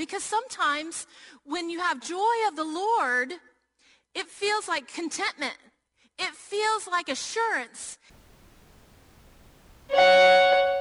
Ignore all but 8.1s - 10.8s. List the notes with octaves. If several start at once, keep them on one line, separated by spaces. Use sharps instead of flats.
C#5 F#5